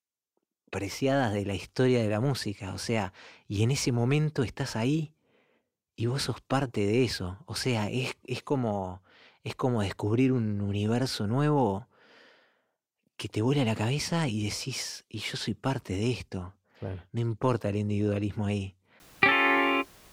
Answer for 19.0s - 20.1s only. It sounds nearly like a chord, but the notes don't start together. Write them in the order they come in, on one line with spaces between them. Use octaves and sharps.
G4 C#4 A4 F4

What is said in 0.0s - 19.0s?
preciadas de la historia de la música. O sea, y en ese momento estás ahí y vos sos parte de eso. O sea, es, es como, es como descubrir un universo nuevo que te vuela la cabeza y decís, y yo soy parte de esto. No importa el individualismo ahí